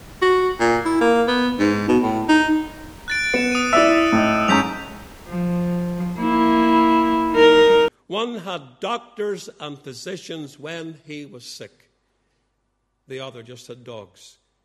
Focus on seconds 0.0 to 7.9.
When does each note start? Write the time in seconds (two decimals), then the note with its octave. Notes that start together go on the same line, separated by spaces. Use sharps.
0.22 F#4
0.60 A#2
0.85 E4
1.01 A#3
1.28 B3
1.59 G#2
1.88 B2
2.03 A2
2.29 D#4
3.08 F#6 A6 D7
3.34 B3 C#7 D7 E7
3.52 D#6 D#7
3.73 E4 D5 E5 E6
4.12 A2 D#4
4.48 G#2 C#4 A#5 G6 B6 F7
5.28 F3
6.19 A#3 E4
7.31 D#4 A#4